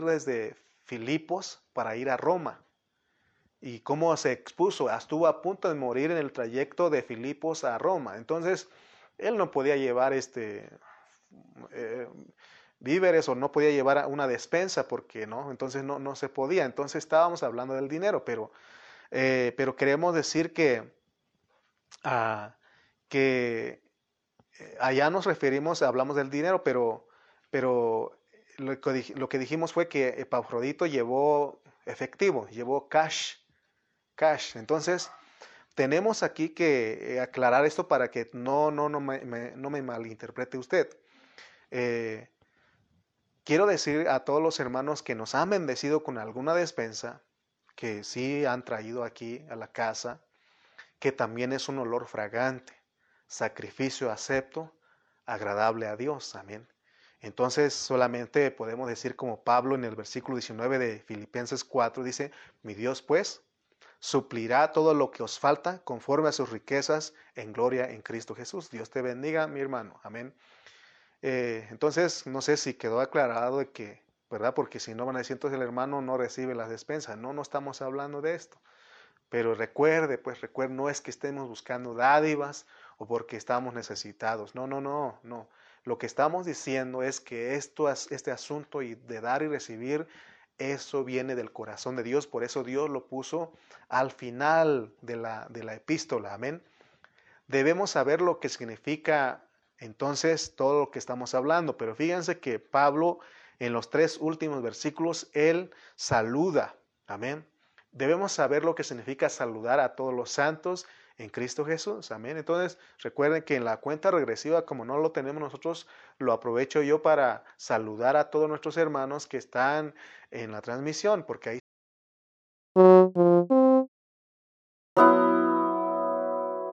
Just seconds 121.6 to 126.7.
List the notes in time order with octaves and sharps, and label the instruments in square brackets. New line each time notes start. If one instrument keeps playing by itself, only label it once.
[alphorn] F#3
F3
C4
[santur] F#3 B3 E4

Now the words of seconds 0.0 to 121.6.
desde Filipos para ir a Roma. Y cómo se expuso, estuvo a punto de morir en el trayecto de Filipos a Roma. Entonces, él no podía llevar este eh, víveres o no podía llevar una despensa porque no, entonces no, no se podía. Entonces estábamos hablando del dinero, pero, eh, pero queremos decir que, ah, que eh, allá nos referimos, hablamos del dinero, pero, pero lo, que dijimos fue que Epafrodito llevó efectivo, llevó cash, cash. Entonces, tenemos aquí que aclarar esto para que no, no, no, me, no me malinterprete usted. Eh, quiero decir a todos los hermanos que nos han bendecido con alguna despensa, que sí han traído aquí a la casa, que también es un olor fragante, sacrificio acepto, agradable a Dios. Amén. Entonces solamente podemos decir como Pablo en el versículo 19 de Filipenses 4 dice, mi Dios pues suplirá todo lo que os falta conforme a sus riquezas en gloria en Cristo Jesús. Dios te bendiga, mi hermano. Amén. Eh, entonces, no sé si quedó aclarado de que, ¿verdad? Porque si no van a decir, entonces el hermano no recibe las despensas. No, no estamos hablando de esto. Pero recuerde, pues recuerde, no es que estemos buscando dádivas o porque estamos necesitados. No, no, no, no. Lo que estamos diciendo es que esto, este asunto de dar y recibir, eso viene del corazón de Dios. Por eso Dios lo puso al final de la, de la epístola. Amén. Debemos saber lo que significa entonces todo lo que estamos hablando. Pero fíjense que Pablo en los tres últimos versículos, él saluda. Amén. Debemos saber lo que significa saludar a todos los santos en Cristo Jesús. Amén. Entonces, recuerden que en la cuenta regresiva, como no lo tenemos nosotros, lo aprovecho yo para saludar a todos nuestros hermanos que están en la transmisión, porque ahí